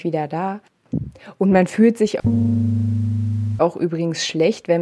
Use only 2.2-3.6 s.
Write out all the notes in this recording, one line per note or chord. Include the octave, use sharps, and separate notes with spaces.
G#2 A#3